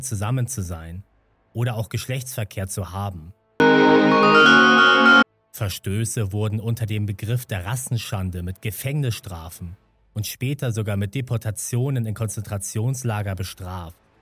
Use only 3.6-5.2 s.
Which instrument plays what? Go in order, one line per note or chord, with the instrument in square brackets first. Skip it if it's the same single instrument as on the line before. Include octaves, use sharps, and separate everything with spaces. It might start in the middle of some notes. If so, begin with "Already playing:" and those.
Already playing: [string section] D#3 G#3 C4 D#4 A#4 [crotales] F#6
[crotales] C#6
D#6
F6
[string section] A#3 C#4 F#4 C5 [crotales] F#6
[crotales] F6
F6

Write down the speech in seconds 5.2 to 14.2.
Verstöße wurden unter dem Begriff der Rassenschande mit Gefängnisstrafen und später sogar mit Deportationen in Konzentrationslager bestraft.